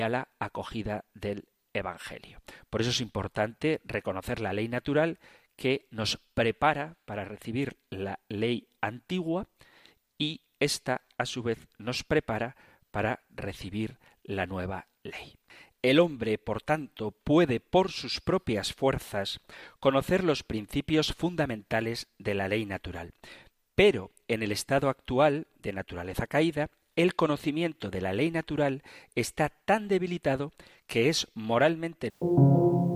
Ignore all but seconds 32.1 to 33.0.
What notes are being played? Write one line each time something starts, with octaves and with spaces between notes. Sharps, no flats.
F3
C#3
F3